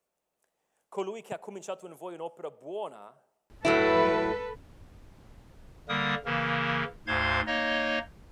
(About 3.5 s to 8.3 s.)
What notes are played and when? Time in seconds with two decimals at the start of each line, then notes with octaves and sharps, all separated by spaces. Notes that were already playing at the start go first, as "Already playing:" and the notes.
3.65 A2 F#3 E4 A4 B4
5.89 D3 G3 A#3 A#4 D#6
6.25 C#3 E3 A#3 A#4
7.07 D2 G#2 C5 F5 C6 G#6
7.47 A#3 D#4 C#5 D#5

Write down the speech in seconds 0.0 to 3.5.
Colui che ha cominciato in voi un'opera buona